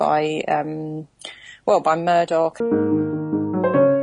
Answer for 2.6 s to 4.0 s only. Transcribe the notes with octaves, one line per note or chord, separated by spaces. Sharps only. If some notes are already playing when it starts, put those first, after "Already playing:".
Already playing: A#3 A#4
G#2
D#3
D#3
G#2
F#3
C5
C#3 C#4 C#5